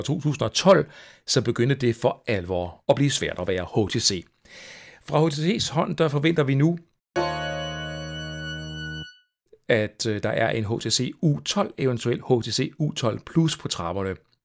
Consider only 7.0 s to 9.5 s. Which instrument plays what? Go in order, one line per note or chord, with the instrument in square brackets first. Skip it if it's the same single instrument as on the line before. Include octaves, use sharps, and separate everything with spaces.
[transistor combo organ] D#2 [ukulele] F4 A4 C5 [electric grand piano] C#5 D#5 [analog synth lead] F#6